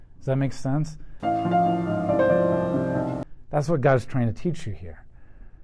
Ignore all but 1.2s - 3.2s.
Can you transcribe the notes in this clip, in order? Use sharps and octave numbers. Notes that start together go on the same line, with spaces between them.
A1 F5
F3
F5
A1
G#2
C2 D5
C5
F3 D5
C2
C3
B1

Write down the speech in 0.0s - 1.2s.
Does that make sense?